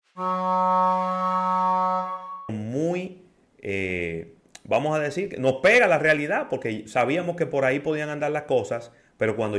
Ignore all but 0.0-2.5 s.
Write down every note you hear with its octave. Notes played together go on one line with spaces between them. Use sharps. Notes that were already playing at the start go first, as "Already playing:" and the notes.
F#3 C#6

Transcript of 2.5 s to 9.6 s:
muy, eh, vamos a decir, nos pega la realidad porque sabíamos que por ahí podían andar las cosas, pero cuando